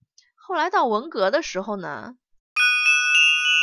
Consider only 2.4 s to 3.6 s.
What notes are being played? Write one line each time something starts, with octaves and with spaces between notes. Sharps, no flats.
D#6 F#6 D#7
E7
F7
F#7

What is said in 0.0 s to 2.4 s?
后来到文革的时候呢。